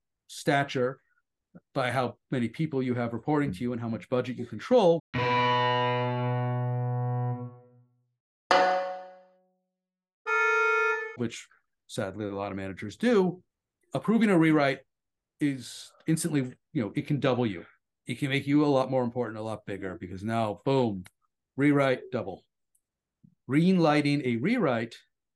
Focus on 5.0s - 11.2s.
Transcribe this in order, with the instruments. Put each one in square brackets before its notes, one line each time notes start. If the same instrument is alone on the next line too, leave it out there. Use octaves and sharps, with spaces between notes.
[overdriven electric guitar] B2 B4
[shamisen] F#3
[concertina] A4 A#4 D#6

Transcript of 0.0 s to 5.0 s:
stature by how many people you have reporting to you and how much budget you control,